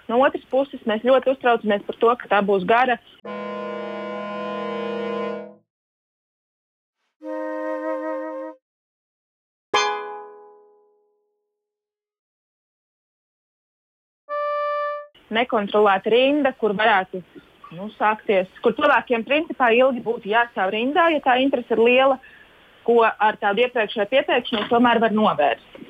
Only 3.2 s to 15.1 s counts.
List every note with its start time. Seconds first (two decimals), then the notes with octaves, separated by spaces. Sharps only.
3.25 A#2 E3 G#3
7.22 D#4 C5
9.74 G#4 B4 G#5 C6 D6
14.30 D5